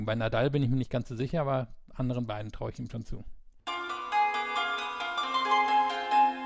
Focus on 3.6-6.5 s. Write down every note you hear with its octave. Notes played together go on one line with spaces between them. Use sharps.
F4 D6
B3 D6
G#4 D#6
B3 D6
F4 D6
B3 D#6
F4 D6
D6
C4
C6
G#4
C6
C4 G#5
F4 G5
C4 G#5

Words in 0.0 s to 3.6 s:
Bei Nadal bin ich mir nicht ganz so sicher, aber anderen beiden traue ich ihm schon zu.